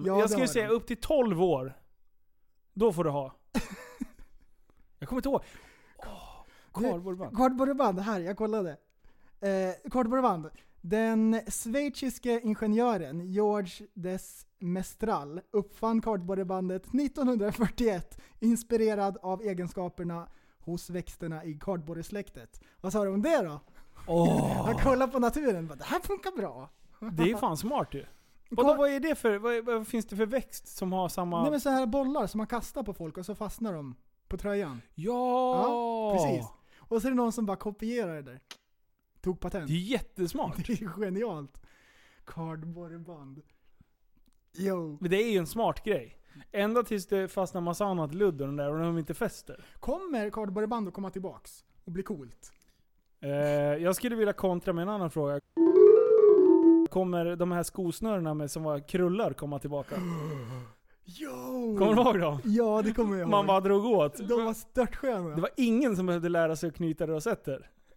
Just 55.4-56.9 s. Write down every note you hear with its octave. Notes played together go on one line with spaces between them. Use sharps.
E4
F#4
G#4
A4
B4
A4
G#4
F#4
D#4
E4
E4